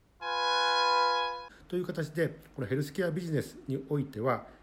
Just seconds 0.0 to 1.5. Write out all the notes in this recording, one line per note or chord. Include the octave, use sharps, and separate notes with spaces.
F4 B4 G#5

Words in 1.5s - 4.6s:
という形でこのヘルスケアビジネスにおいては